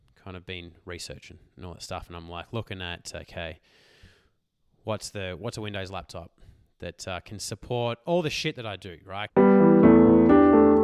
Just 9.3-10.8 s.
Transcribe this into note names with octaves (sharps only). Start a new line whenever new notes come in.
G3 B3
E3
E2 A3
E2
D4 G4
A3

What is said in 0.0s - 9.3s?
kind of been researching and all that stuff, and I'm like looking at okay, what's the what's a Windows laptop that uh, can support all the shit that I do, right?